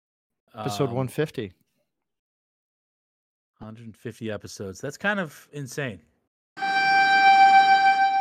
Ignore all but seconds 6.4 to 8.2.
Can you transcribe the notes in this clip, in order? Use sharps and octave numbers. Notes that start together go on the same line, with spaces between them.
G5